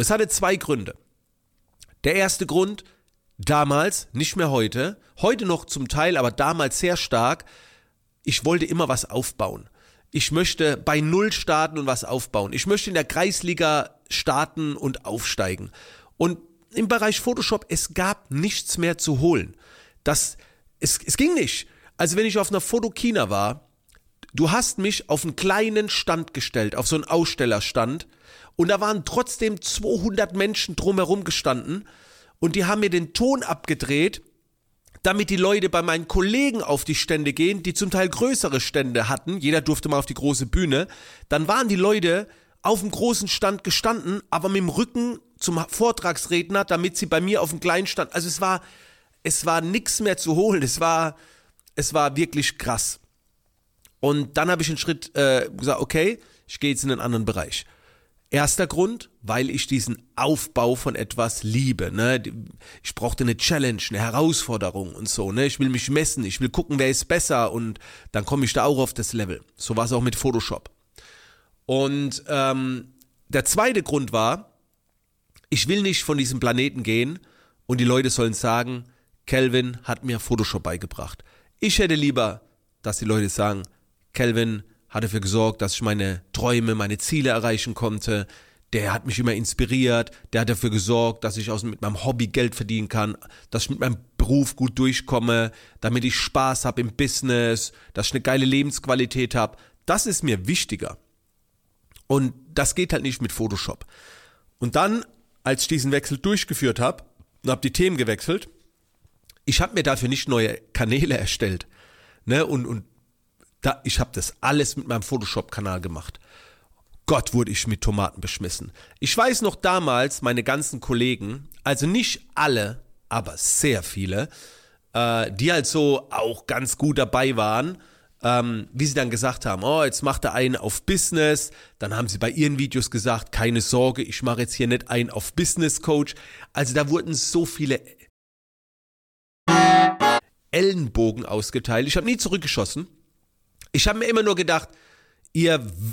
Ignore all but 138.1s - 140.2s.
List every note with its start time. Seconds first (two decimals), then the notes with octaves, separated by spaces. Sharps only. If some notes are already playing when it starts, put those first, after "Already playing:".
139.48 E3 F#3 C#4
140.00 A#2 C#4 G#4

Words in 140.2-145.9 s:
Ellenbogen ausgeteilt. Ich habe nie zurückgeschossen. Ich habe mir immer nur gedacht, ihr